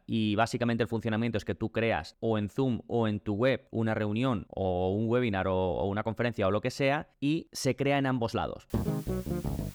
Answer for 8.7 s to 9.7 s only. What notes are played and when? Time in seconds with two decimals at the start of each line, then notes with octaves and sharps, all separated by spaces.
8.74 C2 F#2 A2
8.85 C3 D#3 F#3 G#3
9.07 B1 F#3
9.26 D2 F3
9.44 G#1 C#2
9.59 G1